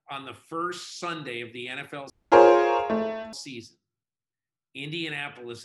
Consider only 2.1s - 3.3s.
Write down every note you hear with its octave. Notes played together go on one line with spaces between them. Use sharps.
F4 G#4 A#4 C5 C#5
A3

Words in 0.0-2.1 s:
on the first Sunday of the NFL